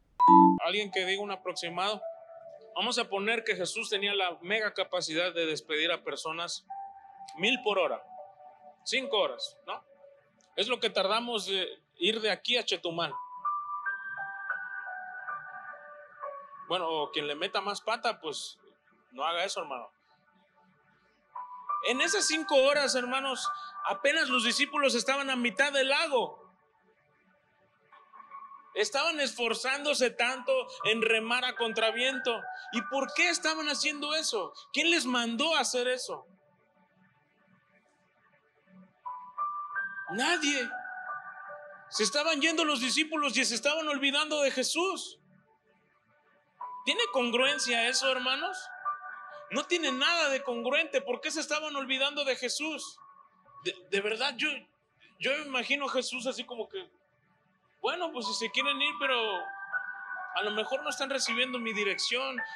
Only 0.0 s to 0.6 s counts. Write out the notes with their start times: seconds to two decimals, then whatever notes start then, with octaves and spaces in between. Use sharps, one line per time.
0.20 B5
0.28 F#3 C#4 E4 A5